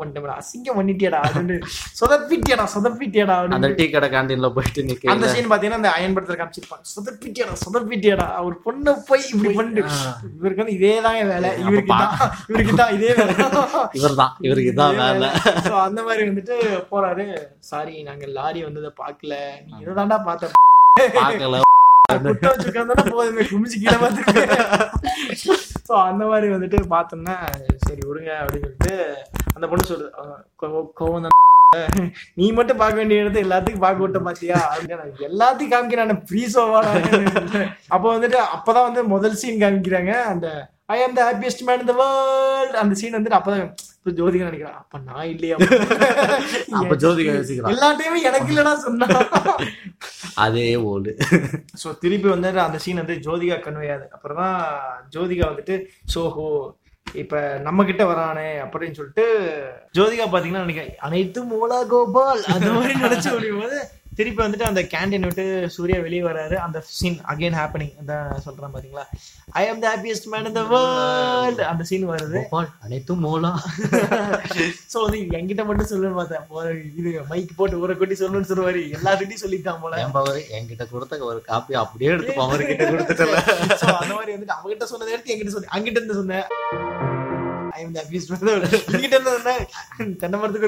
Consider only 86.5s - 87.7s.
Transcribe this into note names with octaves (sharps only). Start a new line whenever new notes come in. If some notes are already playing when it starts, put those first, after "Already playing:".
Already playing: A#4 D5
F2
C3
F2